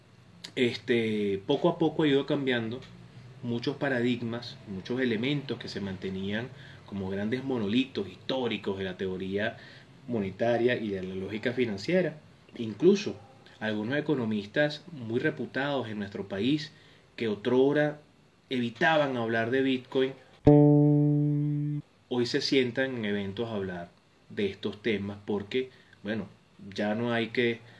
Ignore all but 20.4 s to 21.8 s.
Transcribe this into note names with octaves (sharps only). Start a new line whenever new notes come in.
D3